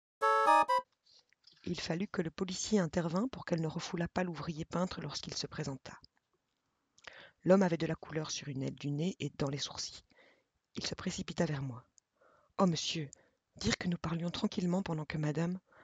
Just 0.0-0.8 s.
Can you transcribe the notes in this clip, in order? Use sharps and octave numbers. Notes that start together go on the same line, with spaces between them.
A4 C#5
D#4 D5 G#5 D#6
C5 B5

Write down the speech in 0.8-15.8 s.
Il fallut que le policier intervînt pour qu'elle ne refoulât pas l'ouvrier peintre lorsqu'il se présenta. L'homme avait de la couleur sur une aile du nez et dans les sourcils. Il se précipita vers moi. Oh, monsieur, dire que nous parlions tranquillement pendant que madame.